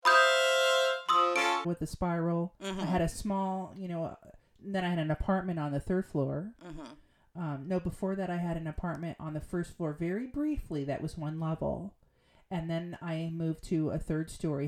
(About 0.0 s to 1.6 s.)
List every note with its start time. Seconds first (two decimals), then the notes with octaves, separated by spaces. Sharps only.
0.05 C5 E5 F5 B5 D#6 G6
1.09 F3 C6 D#6 E6
1.36 C#4 F4 A4 D7